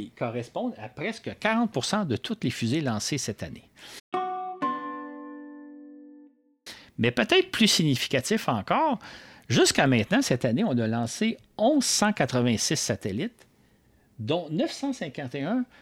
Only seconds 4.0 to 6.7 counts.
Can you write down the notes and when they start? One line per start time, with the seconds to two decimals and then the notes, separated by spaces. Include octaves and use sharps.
4.14 F#4 C#6 D6
4.62 B3 D4 C6